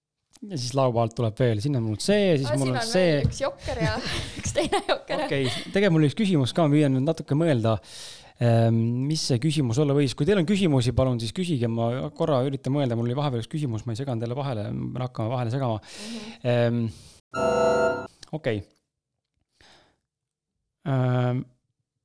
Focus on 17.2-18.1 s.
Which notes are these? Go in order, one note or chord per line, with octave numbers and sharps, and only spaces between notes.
D2 G2 C3 E6 F6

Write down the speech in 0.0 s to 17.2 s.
ja siis laupäevalt tuleb veel, siin on mul see, siis no, mul on, on see. üks jokker ja üks teine jokker. okei okay., tegelikult mul üks küsimus ka, ma püüan nüüd natuke mõelda Ehm, mis see küsimus olla võis, kui teil on küsimusi, palun siis küsige, ma korra üritan mõelda, mul oli vahepeal üks küsimus, ma ei seganud jälle vahele, ma pean hakkama vahele segama mm -hmm..